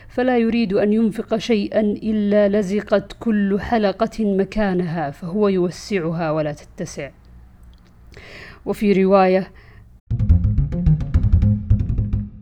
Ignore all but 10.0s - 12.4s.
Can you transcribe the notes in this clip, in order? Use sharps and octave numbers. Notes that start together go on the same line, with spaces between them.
A#2
G#2
F2
G#2
C#3
F3
D#3
C#3
F2
G#2
F2
G#2
G#2
F2
A#2
G#2
G#2